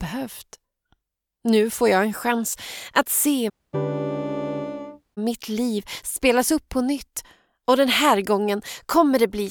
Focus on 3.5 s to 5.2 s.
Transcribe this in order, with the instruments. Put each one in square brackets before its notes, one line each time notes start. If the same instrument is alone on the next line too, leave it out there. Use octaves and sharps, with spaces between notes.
[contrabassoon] C#2 [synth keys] D3 G4 B4 [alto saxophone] D4